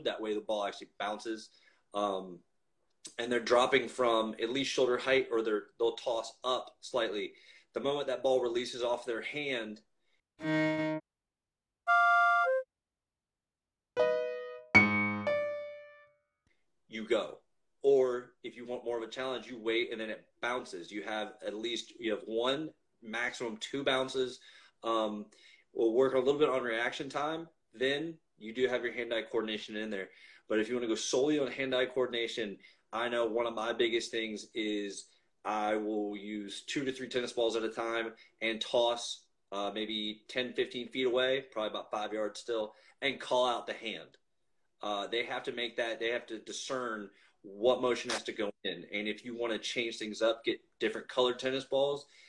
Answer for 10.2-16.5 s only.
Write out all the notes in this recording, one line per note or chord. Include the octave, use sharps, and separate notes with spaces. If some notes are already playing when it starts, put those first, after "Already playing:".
D#3 D#4
F5 D6
C5
B4 D#5
G#2 C#7
D5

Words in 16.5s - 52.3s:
you go. Or if you want more of a challenge, you wait and then it bounces. You have at least you have one, maximum two bounces. Um, we'll work a little bit on reaction time. Then you do have your hand-eye coordination in there. But if you want to go solely on hand-eye coordination, I know one of my biggest things is I will use two to three tennis balls at a time and toss uh, maybe 10, 15 feet away, probably about five yards still, and call out the hand. Uh, they have to make that, they have to discern what motion has to go in. And if you want to change things up, get different colored tennis balls